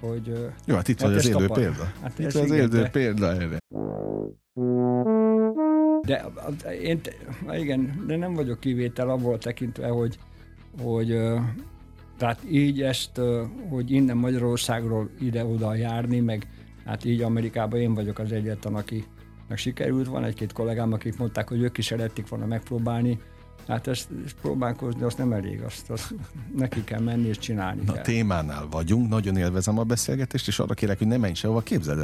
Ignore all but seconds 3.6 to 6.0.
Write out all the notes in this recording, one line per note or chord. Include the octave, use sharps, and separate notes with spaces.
G#1
B2
A3
D#4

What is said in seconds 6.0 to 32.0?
De, de én, igen, de nem vagyok kivétel abból tekintve, hogy, hogy tehát így ezt, hogy innen Magyarországról ide-oda járni, meg hát így Amerikában én vagyok az egyetlen, aki meg sikerült. Van egy-két kollégám, akik mondták, hogy ők is szerették volna megpróbálni, Hát ezt, ezt próbálkozni, azt nem elég, azt, azt neki kell menni és csinálni Na, kell. témánál vagyunk, nagyon élvezem a beszélgetést, és arra kérek, hogy ne menj sehova, képzeld el,